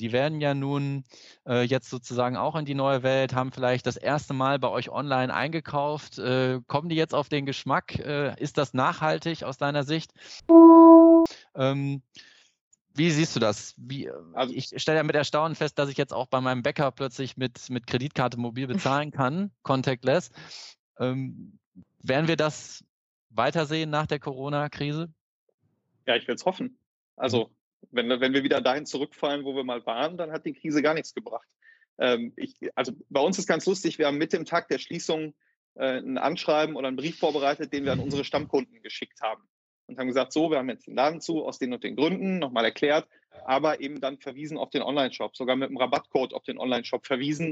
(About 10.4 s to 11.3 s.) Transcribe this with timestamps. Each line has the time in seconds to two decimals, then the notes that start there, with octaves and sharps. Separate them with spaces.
10.50 E4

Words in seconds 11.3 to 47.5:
Ähm, wie siehst du das? Wie, also, ich stelle ja mit Erstaunen fest, dass ich jetzt auch bei meinem Bäcker plötzlich mit, mit Kreditkarte mobil bezahlen kann, contactless. Ähm, werden wir das weitersehen nach der Corona-Krise? Ja, ich will es hoffen. Also, wenn, wenn wir wieder dahin zurückfallen, wo wir mal waren, dann hat die Krise gar nichts gebracht. Ähm, ich, also bei uns ist ganz lustig, wir haben mit dem Tag der Schließung äh, ein Anschreiben oder einen Brief vorbereitet, den wir an unsere Stammkunden geschickt haben und haben gesagt, so, wir haben jetzt den Laden zu, aus den und den Gründen, nochmal erklärt, aber eben dann verwiesen auf den Online-Shop, sogar mit einem Rabattcode auf den Online-Shop verwiesen,